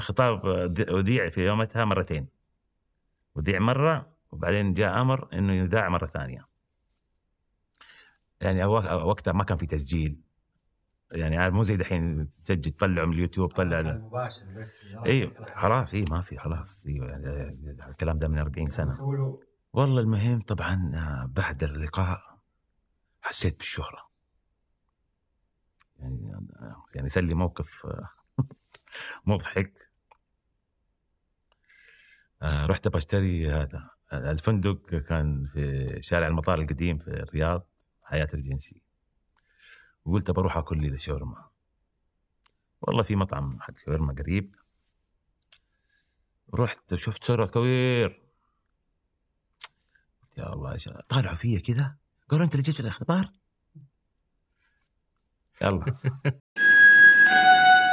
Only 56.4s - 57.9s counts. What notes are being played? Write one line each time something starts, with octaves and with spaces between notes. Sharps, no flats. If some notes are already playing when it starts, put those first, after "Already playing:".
G#6
F#5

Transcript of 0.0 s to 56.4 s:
الخطاب اذيع في يومتها مرتين. اذيع مرة وبعدين جاء أمر إنه يذاع مرة ثانية. يعني وقتها ما كان في تسجيل. يعني عارف مو زي دحين تسجل تطلعه من اليوتيوب طلع مباشر بس اي خلاص اي ما في خلاص أيوه يعني الكلام ده من 40 سنة. والله المهم طبعا بعد اللقاء حسيت بالشهرة. يعني يعني صار لي موقف مضحك. رحت بشتري هذا. الفندق كان في شارع المطار القديم في الرياض حياة الجنسي. وقلت بروح آكل لي شاورما والله في مطعم حق شاورما قريب. رحت شفت شوربة كوير يا الله طالعوا فيا كذا؟ قالوا أنت اللي جيت الاختبار يلا.